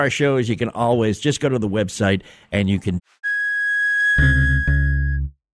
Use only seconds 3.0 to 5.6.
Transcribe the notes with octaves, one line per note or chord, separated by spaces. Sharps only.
G#6
C#2 C3
C#2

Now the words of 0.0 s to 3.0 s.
our shows, you can always just go to the website and you can